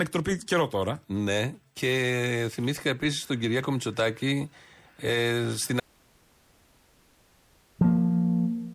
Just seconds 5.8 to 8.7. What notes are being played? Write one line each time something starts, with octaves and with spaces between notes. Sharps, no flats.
F3 A#3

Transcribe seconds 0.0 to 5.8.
εκτροπή καιρό τώρα. ναι. Και θυμήθηκα επίσης τον Κυριάκο Μητσοτάκη ε, στην